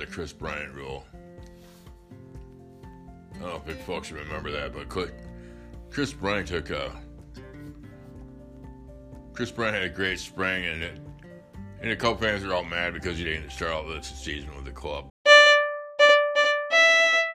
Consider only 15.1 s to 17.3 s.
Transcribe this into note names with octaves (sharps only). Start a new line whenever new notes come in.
D5
D5
D5
E5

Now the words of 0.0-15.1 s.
the Kris Bryant rule. I don't know if big folks remember that, but Kris Bryant took a. Kris Bryant had a great spring, and it, and the couple fans are all mad because he didn't start out this season with the club.